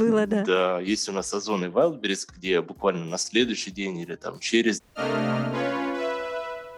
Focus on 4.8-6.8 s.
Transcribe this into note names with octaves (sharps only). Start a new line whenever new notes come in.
C3 A3 A#3 D4 D#5 F6
C#4 F4 B4 C#5
B4 E5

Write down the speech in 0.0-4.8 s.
было, да. Да, есть у нас Озон и Wildberries, где буквально на следующий день или там через